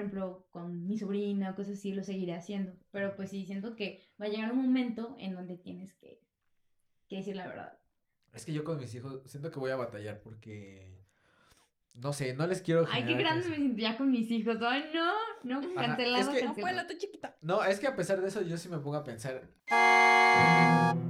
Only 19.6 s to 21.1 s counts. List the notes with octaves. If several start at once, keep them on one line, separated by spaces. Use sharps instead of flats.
A#3 F#4 G#5 C7
B2 E3 F3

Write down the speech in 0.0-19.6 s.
ejemplo, con mi sobrina o cosas así lo seguiré haciendo, pero pues sí, siento que va a llegar un momento en donde tienes que, que decir la verdad. Es que yo con mis hijos siento que voy a batallar porque, no sé, no les quiero Ay, qué grande me siento ya con mis hijos. Ay, no, no, cancelado, es que- No, cancelado. Tú chiquita. No, es que a pesar de eso yo sí me pongo a pensar,